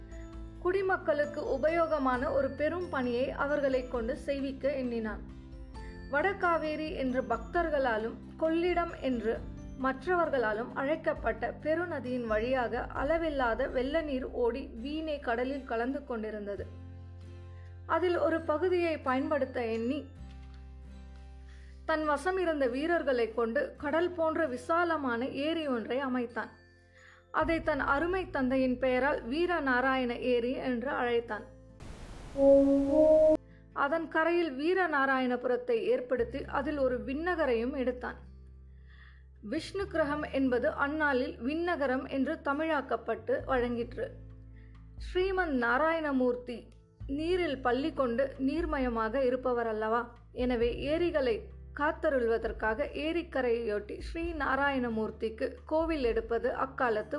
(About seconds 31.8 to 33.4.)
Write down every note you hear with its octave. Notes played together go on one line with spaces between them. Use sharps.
C#4
D#4